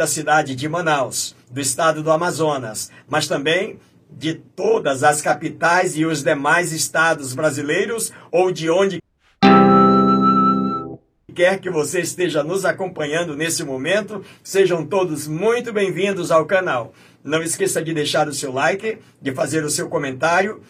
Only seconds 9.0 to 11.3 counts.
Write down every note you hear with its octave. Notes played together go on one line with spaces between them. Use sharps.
E2 C3 G3 C4 G4 E6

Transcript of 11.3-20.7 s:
quer que você esteja nos acompanhando nesse momento, sejam todos muito bem-vindos ao canal. Não esqueça de deixar o seu like, de fazer o seu comentário.